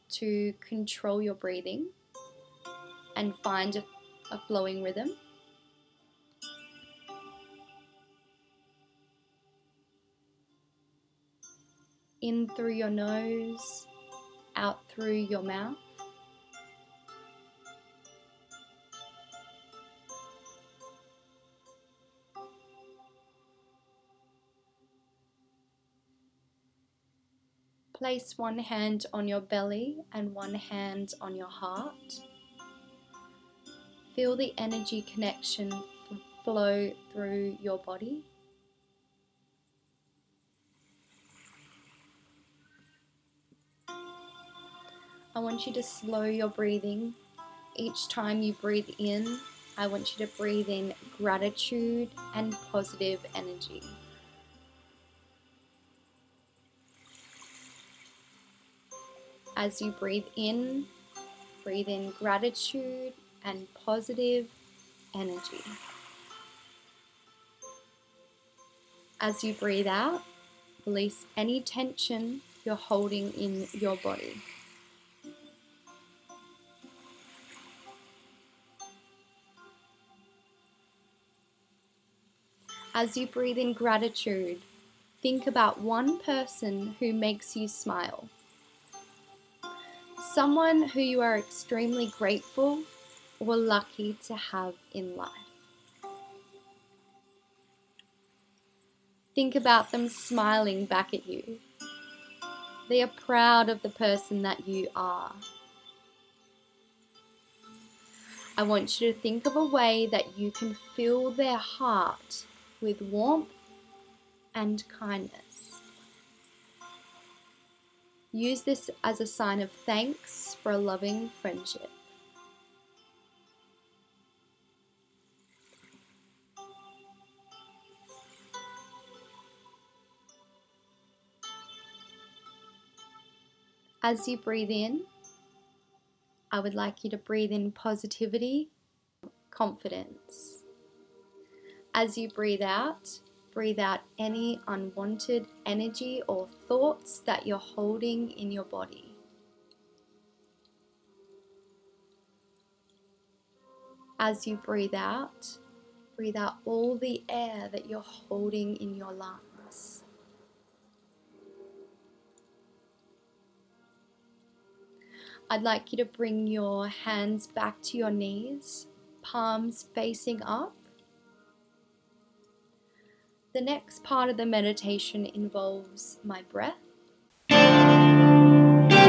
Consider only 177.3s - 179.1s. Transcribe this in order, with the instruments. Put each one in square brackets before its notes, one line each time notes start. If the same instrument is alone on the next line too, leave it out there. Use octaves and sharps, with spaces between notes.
[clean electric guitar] D2 D3 F3 C4 [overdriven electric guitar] D4
[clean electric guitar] C3 G3 A#3 [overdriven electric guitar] G4